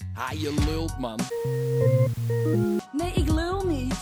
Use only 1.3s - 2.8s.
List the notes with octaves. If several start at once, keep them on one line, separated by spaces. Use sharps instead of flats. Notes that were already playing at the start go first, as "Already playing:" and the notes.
Already playing: A#4
C3
A#2 C5
A#2
A#4
D#4
G#3 F4